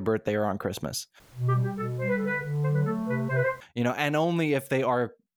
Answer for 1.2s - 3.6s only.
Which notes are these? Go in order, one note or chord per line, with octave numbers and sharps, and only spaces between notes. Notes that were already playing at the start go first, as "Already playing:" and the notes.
B2
G4
G3
G4
B2 A4
G3 C5
B4
D3 A4
B4
D3
F#3 C5
B4
A3 A4
C3 B4
C3 C5
B4
C5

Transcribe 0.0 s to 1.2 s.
birthday or on Christmas.